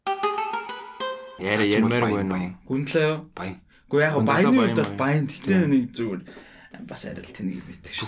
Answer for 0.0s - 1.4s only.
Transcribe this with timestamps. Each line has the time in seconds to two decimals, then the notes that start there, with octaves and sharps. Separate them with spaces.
0.07 G4
0.23 G#4
0.38 A4
0.53 A#4
0.69 B4
1.00 C5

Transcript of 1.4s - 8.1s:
Гүн Яриа ярмаар байна уу? далаа юу? Баян. Гэхдээ яг Гүн баяны далаа үед бол баян. Тэгтээ нэг зүгээр бас арай л тэнэг юм байдаг шүү.